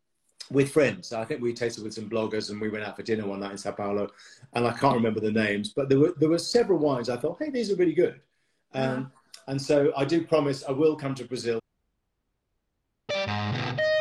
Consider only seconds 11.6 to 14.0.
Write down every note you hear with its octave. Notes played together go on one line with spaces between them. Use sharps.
G3 D5
G#2
D2 B2
D#5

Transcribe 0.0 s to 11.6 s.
with friends. I think we tasted with some bloggers, and we went out for dinner one night in Sao Paulo, and I can't remember the names, but there were there were several wines. I thought, hey, these are really good. Um, And so I do promise I will come to Brazil.